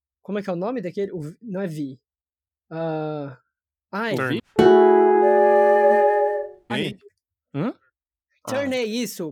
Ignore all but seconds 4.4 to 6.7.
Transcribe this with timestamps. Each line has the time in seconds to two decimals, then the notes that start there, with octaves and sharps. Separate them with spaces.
4.59 A3 E4 F#4 G#4
5.21 D5